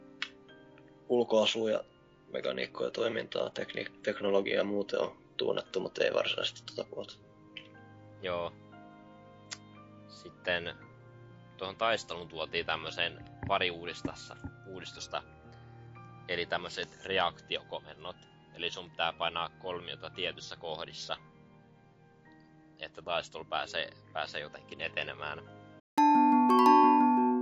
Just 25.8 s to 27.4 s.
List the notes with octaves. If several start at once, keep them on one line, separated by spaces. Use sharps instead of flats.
D4 A5
B3
B3
F#4 C#6
B5
D4 A5
B3
B3
F#4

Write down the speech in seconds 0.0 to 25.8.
ulkoasua ja mekaniikkoja, toimintaa, tekni- teknologiaa ja muuten on tuunnettu, mutta ei varsinaisesti tuota puolta. joo. Sitten tuohon taisteluun tuotiin tämmöiseen pari uudistassa, uudistusta, eli tämmöiset reaktiokomennot. Eli sun pitää painaa kolmiota tietyssä kohdissa, että taistelu pääsee, pääsee jotenkin etenemään.